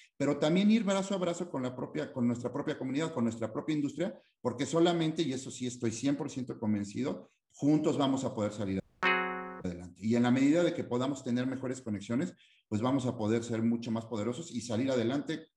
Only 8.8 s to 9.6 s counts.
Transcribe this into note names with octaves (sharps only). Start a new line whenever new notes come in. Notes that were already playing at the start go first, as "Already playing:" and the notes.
F#3 C4 F#4 G#4